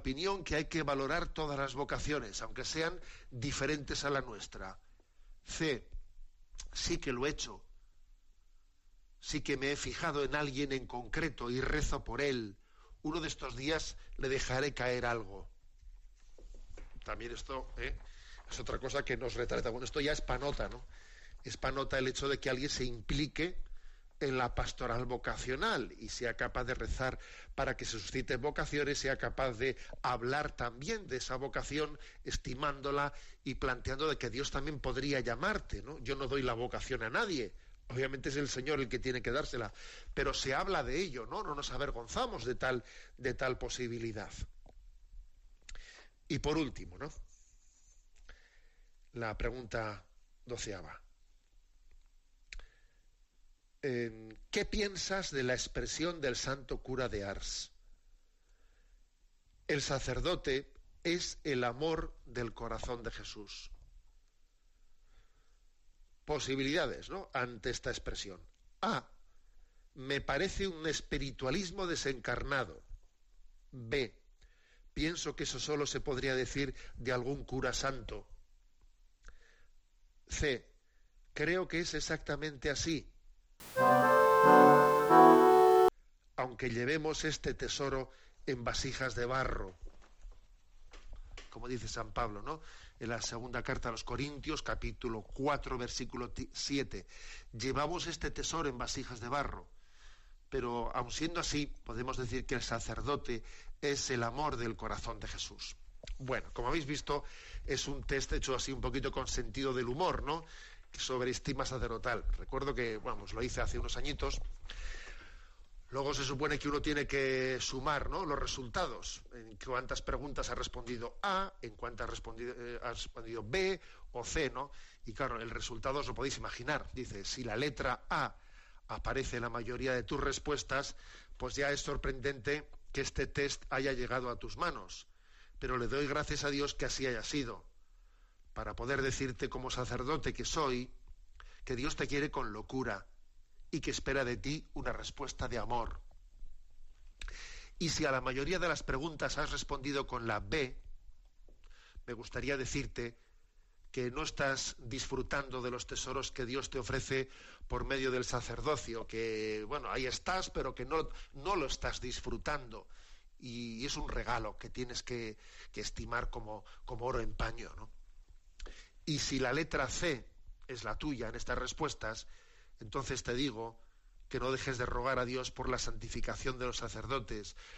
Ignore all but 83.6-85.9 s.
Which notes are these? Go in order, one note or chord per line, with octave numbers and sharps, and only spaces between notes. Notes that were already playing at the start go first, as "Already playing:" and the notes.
C3 G3 B3 C5
D5
A4 C5
D3 F#3 B3 D4
E3 B3 E4 F#4 A4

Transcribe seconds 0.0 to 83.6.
opinión que hay que valorar todas las vocaciones, aunque sean diferentes a la nuestra. C. Sí que lo he hecho. Sí que me he fijado en alguien en concreto y rezo por él. Uno de estos días le dejaré caer algo. También esto ¿eh? es otra cosa que nos retrata. Bueno, esto ya es panota, ¿no? Es panota el hecho de que alguien se implique en la pastoral vocacional y sea capaz de rezar para que se susciten vocaciones, sea capaz de hablar también de esa vocación, estimándola y planteando de que Dios también podría llamarte, ¿no? Yo no doy la vocación a nadie, obviamente es el Señor el que tiene que dársela, pero se habla de ello, ¿no? No nos avergonzamos de tal de tal posibilidad. Y por último, ¿no? La pregunta doceava. ¿Qué piensas de la expresión del santo cura de Ars? El sacerdote es el amor del corazón de Jesús. Posibilidades, ¿no? Ante esta expresión. A. Me parece un espiritualismo desencarnado. B. Pienso que eso solo se podría decir de algún cura santo. C. Creo que es exactamente así